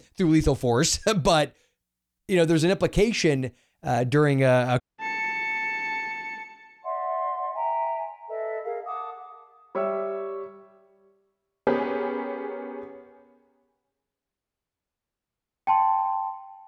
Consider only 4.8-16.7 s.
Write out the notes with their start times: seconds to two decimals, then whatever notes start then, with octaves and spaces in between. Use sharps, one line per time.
5.00 A5 C#7
6.83 D5 E5 F#5 C6
7.53 E5 G5 G#5 A#5
8.28 A4 B4 D#5 E5
8.63 G#4 A#4 F5
8.84 F#5 A5 D6 D#6
9.75 G3 C#5 E5 E6
11.67 B3 C#4 G4 G#4 A#4 B4
15.67 G5 A5 C6